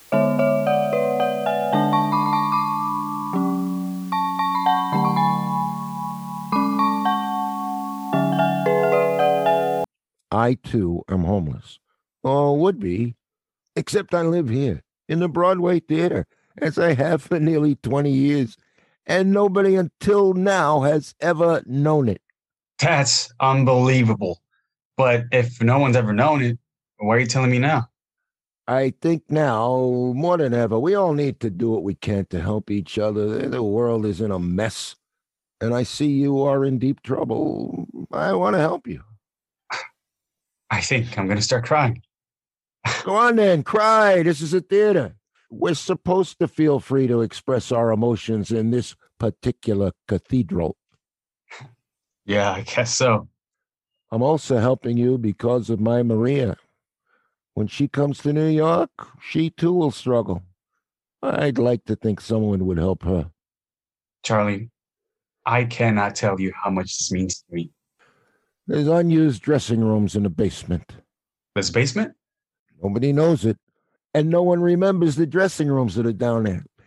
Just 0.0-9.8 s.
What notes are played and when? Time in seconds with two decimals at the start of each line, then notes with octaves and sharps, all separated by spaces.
0.12 D3 G#3 B3 C#5 E5
0.39 C#5 E5
0.67 D5 F#5
0.93 B4 D5
1.20 D5 F#5
1.46 E5 G#5
1.73 D3 G#3 D4 F#5 A5
1.93 A5 C#6
2.12 B5 D6
2.26 B5
2.33 A5 C#6
2.52 B5 D6
3.33 F#3 C#4
4.12 A5 C#6
4.39 A5 C#6
4.55 B5
4.66 F#5 A5
4.92 D3 F#3 A3 B5
5.05 C#6
5.16 G#5 B5
6.52 G#3 B5 D6
6.56 C#4
6.79 A5 C#6
7.05 F#5 A5
8.13 D3 F#3 C#4 E5 G#5
8.32 F#5
8.39 E5 G#5
8.66 G#4 B4
8.83 E5
8.92 B4 D5
9.19 D5 F#5
9.46 E5 G#5